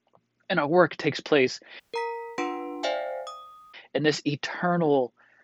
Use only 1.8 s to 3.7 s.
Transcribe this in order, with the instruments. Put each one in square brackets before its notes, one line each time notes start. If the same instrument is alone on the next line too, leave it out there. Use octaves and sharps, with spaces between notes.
[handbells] A#4 A#5 B6
D4 F4 B4 F#5 C6 D7
C5 D5 E5 F5 G5 G#5
D#6